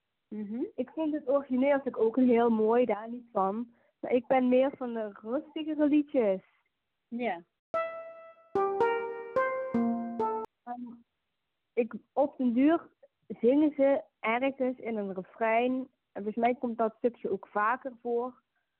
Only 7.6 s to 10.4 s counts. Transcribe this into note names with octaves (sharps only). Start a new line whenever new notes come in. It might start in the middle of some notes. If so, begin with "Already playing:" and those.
E5
G4
A#4
C5
A#3
A4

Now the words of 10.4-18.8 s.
En ik, op den duur zingen ze ergens in een refrein. En volgens mij komt dat stukje ook vaker voor.